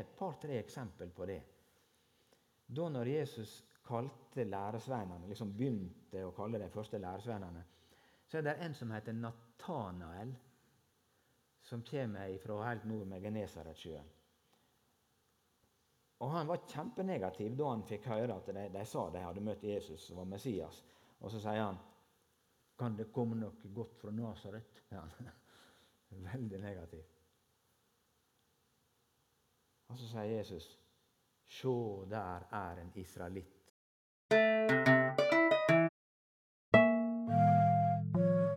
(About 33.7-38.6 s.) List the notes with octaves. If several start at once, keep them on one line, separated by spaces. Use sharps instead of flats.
A3
C3
C3
D5
E4
D#5
E3
A#3 E5 G#5 C#6
A2 D#3 G3 F5
F3 C#5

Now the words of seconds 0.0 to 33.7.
et par-tre eksempel på det. Da når Jesus kalte læresveinene, liksom begynte å kalle de første læresveinene, så er det en som heter Natanael som kommer fra helt nord med Genesaretsjøen. Og Han var kjempenegativ da han fikk høre at de, de sa de hadde møtt Jesus som var Messias. Og så sier han Kan det komme noe godt fra Nasaret? Ja, veldig negativ. Og så sier Jesus Se, der er en israelitt